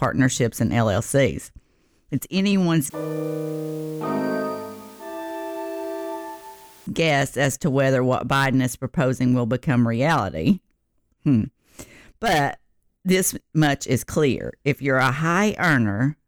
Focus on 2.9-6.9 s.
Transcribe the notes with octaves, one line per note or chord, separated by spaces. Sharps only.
D#3 B4 D5
G#2 A3 C4 D#4 F#4 D7
E4 G4 A5